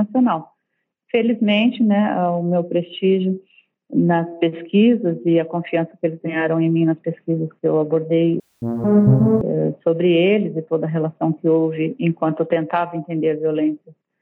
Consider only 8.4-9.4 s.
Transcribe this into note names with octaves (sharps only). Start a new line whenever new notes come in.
A#2
G#3
C3
A3